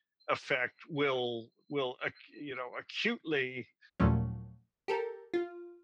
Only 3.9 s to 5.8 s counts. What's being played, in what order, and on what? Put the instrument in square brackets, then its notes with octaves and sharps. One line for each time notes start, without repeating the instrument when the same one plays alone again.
[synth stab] D#2 A#2 F3 F#3 A3 C#4
G4 A4 A#4
F4